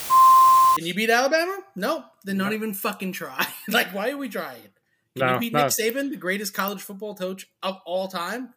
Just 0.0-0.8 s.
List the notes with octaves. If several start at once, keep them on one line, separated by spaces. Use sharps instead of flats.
C6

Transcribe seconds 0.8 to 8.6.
can you beat Alabama? No, then not even fucking try. like, why are we trying? Can No, you beat no. Nick Saban, the greatest college football coach of all time?